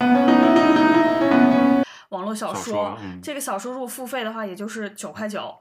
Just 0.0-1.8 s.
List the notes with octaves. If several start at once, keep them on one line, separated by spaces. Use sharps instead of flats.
B3
C#4
D#4
E4
D#4
D#4
E4
C#4
B3
C#4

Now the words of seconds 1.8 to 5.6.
网络小小说嗯这个小说如果付费的话，也就是九块九。